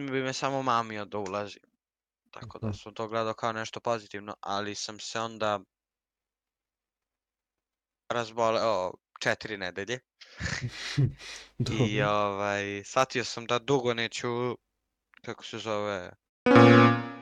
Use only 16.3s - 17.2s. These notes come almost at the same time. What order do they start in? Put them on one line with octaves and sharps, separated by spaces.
B3 C#4 A#2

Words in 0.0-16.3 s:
mi bi me samo mamio da ulazim. Tako da sam to gledao kao nešto pozitivno, ali sam se onda razboleo četiri nedelje i ovaj, shvatio sam da dugo neću, kako se zove,